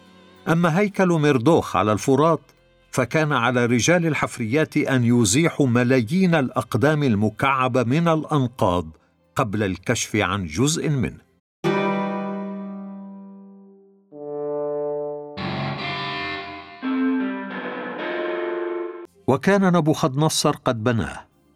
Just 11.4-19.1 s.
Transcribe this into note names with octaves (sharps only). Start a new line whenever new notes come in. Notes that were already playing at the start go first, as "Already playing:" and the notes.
G3 D#4 F#4 B4
D3
C#2 F#2
G4 F5
C4 A4
G3
D3 F3 F#3 B3
F4 F#4 A4 C#5 D#5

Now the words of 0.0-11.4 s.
أما هيكل مردوخ على الفرات فكان على رجال الحفريات أن يزيحوا ملايين الأقدام المكعبة من الأنقاض قبل الكشف عن جزء منه.